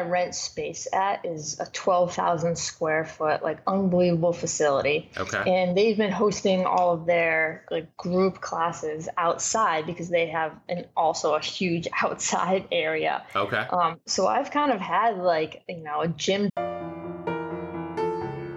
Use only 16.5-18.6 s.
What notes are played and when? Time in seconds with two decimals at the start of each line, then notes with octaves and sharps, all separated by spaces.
16.57 F2 D5 F5
16.80 E3
17.03 F2
17.27 E3 A#4
17.50 F2
17.74 E3
17.97 F3 A4
18.21 C#2